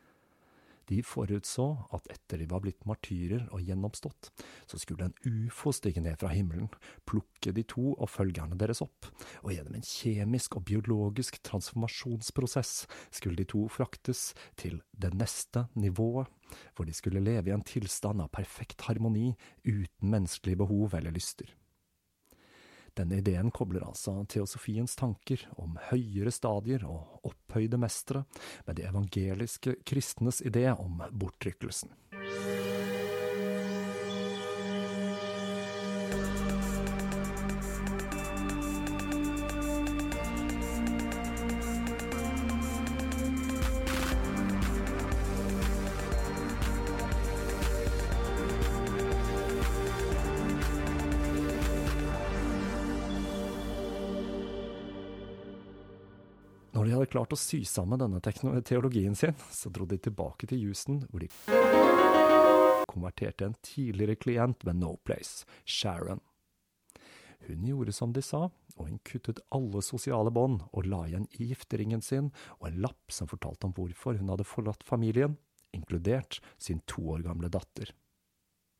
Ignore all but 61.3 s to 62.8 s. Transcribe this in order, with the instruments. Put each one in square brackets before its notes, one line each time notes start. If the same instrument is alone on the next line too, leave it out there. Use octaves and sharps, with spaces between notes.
[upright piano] G#3
[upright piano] A#3 [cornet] C5
[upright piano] G#3 C4
C4 D#4
[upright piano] C#4 F4 [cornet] C#5
[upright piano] D#4 F#4
[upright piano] D#4 F#4 [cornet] D#5
[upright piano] D#4 F#4
[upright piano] D#4 F#4 [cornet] C5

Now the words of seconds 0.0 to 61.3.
De forutså at etter de var blitt martyrer og gjennomstått, så skulle en ufo stige ned fra himmelen, plukke de to og følgerne deres opp, og gjennom en kjemisk og biologisk transformasjonsprosess skulle de to fraktes til det neste nivået, hvor de skulle leve i en tilstand av perfekt harmoni uten menneskelige behov eller lyster. Denne ideen kobler altså teosofiens tanker om høyere stadier og opphøyde mestere med de evangeliske kristnes idé om bortrykkelsen. Klart å sy sammen denne teologien sin, så dro de tilbake til Houston, hvor de